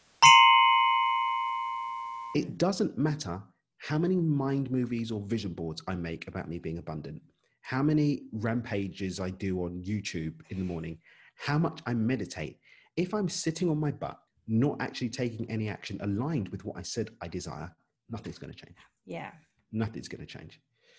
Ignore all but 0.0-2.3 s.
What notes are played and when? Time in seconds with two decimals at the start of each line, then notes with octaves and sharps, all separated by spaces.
0.23 A#5 C6 C7 C#7 D#7 F#7